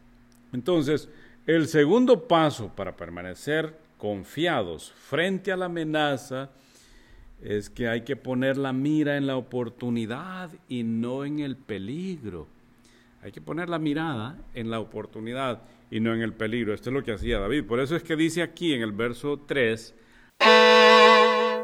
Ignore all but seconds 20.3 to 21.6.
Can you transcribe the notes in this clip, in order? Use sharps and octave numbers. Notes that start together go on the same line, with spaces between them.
A3 B4